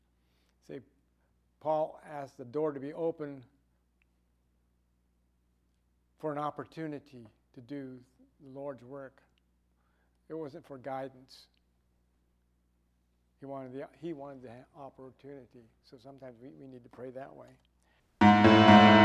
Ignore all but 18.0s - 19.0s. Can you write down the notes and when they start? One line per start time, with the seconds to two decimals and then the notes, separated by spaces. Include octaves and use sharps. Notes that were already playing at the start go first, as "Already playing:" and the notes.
18.21 G#2
18.44 A2
18.68 G#2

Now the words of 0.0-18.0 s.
See, Paul asked the door to be open for an opportunity to do the Lord's work. It wasn't for guidance. He wanted the, he wanted the opportunity. So sometimes we, we need to pray that way.